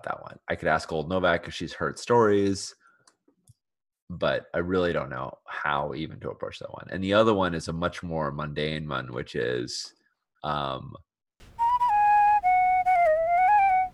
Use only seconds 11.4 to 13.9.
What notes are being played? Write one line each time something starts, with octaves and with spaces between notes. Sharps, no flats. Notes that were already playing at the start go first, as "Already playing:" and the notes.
A#5
B5
B5
G#5
F#5
F#5
F5
D#5
E5
F5
F#5
G#5
G5
F#5